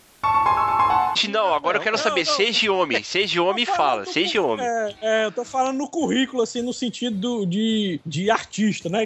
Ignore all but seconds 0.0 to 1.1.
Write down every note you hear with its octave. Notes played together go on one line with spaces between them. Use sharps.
A5 C#6
A5 C#6
G#5 C6
C#6 E6
A5 C#6
G#5 C6
F#5 A5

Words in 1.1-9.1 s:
Seja, não, agora eu quero Não, saber, não. seja homem, seja homem e fala, seja homem. É, é, eu tô falando no currículo, assim, no sentido do- de, de artista, né?